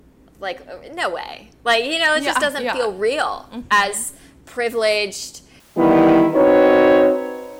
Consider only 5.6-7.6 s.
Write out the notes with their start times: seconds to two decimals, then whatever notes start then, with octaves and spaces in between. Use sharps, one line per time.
5.77 D#3 E3 G3 B3 E4
6.35 C4 D#4 F#4 B4 C#5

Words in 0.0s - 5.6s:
like, no way. Like, you know, it just doesn't yeah. feel real mm-hmm. as privileged